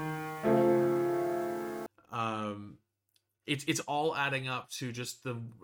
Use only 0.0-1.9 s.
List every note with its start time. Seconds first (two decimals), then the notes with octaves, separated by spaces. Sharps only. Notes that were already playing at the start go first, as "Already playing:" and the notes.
Already playing: D#3
0.43 C#3 F3 A3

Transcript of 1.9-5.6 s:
um it's it's all adding up to just the